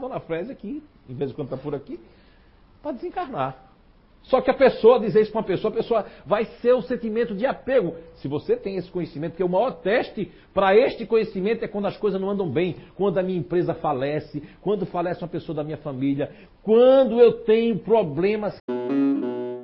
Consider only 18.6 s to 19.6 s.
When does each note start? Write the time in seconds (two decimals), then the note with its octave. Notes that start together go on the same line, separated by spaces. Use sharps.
18.68 B2
18.89 C#3
19.15 G#2
19.21 B2